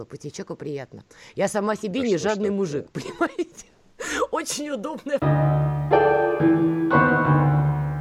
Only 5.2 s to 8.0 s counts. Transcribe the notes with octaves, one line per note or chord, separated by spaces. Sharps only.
D2 D#5
F4 G#4 A4 D5 G5
E3
D#2 B3 C5 B5 C#6 F#6
D2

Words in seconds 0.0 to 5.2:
путечеку приятно. Я сама себе Да не что жадный такое? мужик, понимаете? Очень удобная